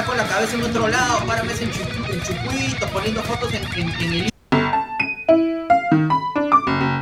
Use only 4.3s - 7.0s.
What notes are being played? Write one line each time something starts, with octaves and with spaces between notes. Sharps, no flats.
G1
A5
D#7
E4
F5
D#3
B5
D4
D6
F#1
F#1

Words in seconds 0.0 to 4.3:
con la cabeza en otro lado, para en, en chupuito, poniendo fotos en, en, el